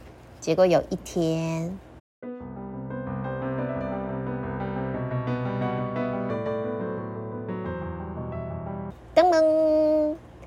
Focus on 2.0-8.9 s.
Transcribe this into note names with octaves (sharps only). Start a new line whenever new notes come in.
B3 B4
C2
G3
C3
B3 C5
C2
G3 C5
C3
B3 D5
E5
C2
D5
G3
C3
B3
C2
G3
C3
B2
B2
B3
G3
B2 F#5
B2
B3 E5
G3
A2 D5
A2 D5
B3
F#3 C5
A2
A2
B3
F#3
E2 C5
E2
G3
B2
E2 E5
E2
G3